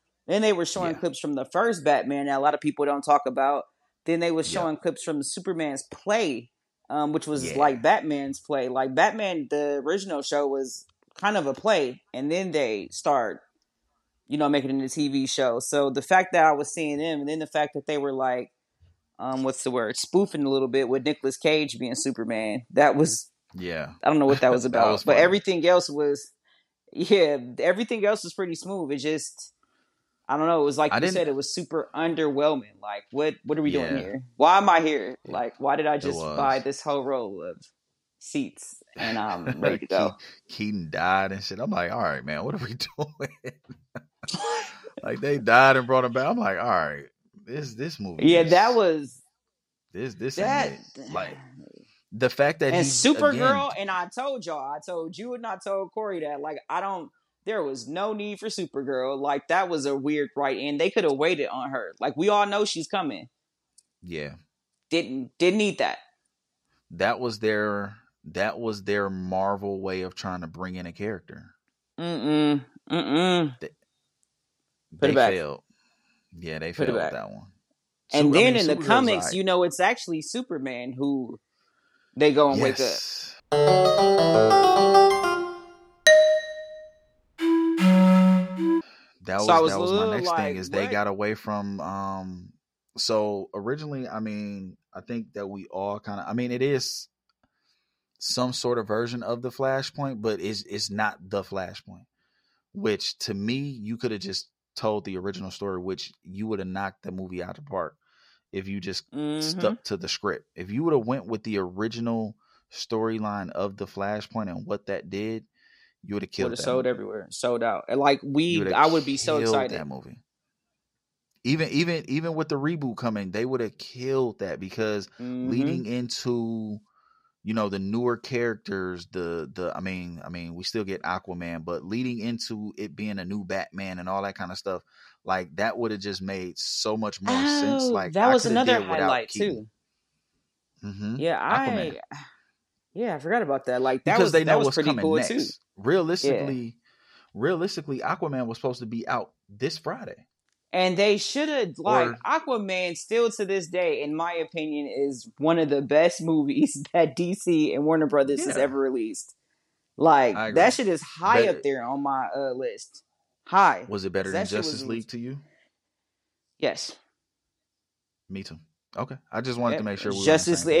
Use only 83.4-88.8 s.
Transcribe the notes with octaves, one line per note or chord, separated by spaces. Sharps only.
D3
F#3
D#5
G3
E3
A2
G4
F#4
G3
G4
C6
F4
D#5
E4
F#3
E4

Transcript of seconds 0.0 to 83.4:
then they were showing Yeah. clips from the first Batman that a lot of people don't talk about. Then they was Yeah. showing clips from Superman's play, um, which was like Batman's play. Like Batman, the original show was kind of a play, and then they start, you know, making it a TV show. So the fact that I was seeing them, and then the fact that they were like, um, what's the word, spoofing a little bit with Nicolas Cage being Superman, that was Yeah, I don't know what that was That about, was but everything else was, yeah, everything else was pretty smooth. It just, I don't know. It was like I you said, it was super underwhelming. Like, what, what are we doing here? Why am I here? Yeah. Like, why did I just buy this whole row of seats and I'm ready to go? Keaton died and shit. I'm like, all right, man, what are we doing? like they died and brought him back. I'm like, all right, this this movie. yeah, is- that was this this that. like the fact that and Supergirl, again- and I told y'all, I told you and I told Corey that, like, I don't, there was no need for Supergirl. Like, that was a weird right in. They could have waited on her. Like, we all know she's coming. yeah, Didn't didn't need that. that was their that was their Marvel way of trying to bring in a character. Mm Mm mm mm. Put they it back. failed. Yeah, they Put failed with that one. And Super- I then mean, in the comics, you know, it's actually Superman who they go and wake up.